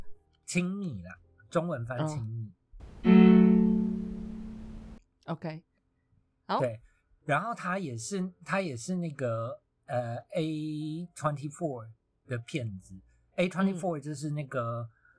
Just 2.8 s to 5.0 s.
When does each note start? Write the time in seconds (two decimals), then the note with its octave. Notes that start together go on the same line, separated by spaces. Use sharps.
3.05 F#3 A3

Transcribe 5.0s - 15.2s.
OK，好。对，然后他也是，他也是那个呃，A twenty four 的骗子。A twenty four 就是那个